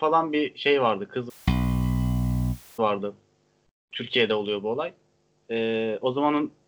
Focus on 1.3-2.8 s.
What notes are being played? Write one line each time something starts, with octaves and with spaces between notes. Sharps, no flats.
B1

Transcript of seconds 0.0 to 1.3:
falan bir şey vardı, kız